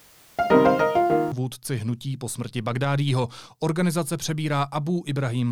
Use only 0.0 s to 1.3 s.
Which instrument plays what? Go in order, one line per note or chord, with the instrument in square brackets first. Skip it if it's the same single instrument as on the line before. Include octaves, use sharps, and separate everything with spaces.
[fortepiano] F5
C3 D#3 G3 A#4 D#5
C5 F5
A#4 D#5
F4
D#3 A#3 F4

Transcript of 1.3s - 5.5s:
vůdci hnutí po smrti Bagdádího. Organizace přebírá Abu Ibrahim